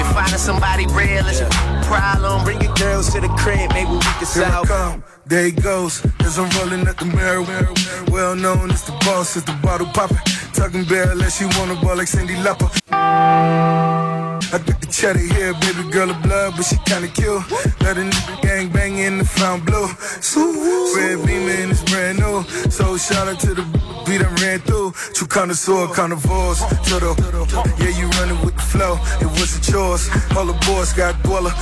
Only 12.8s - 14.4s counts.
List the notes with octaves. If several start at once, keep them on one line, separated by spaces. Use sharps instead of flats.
E3 G4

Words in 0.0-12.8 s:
If finding somebody real is a problem, bring your girls to the crib, maybe we can Here I come, there he goes. As I'm rolling up the mirror, well known as the boss, as the bottle popping. Talking barrel unless she wanna ball like Cyndi Lauper.